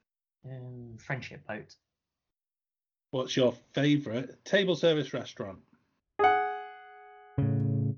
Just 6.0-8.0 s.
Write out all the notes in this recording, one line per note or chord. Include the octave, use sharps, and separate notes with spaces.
G#4 F#5
A2 C#3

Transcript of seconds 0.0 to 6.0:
Um, friendship boat. What's your favourite table service restaurant?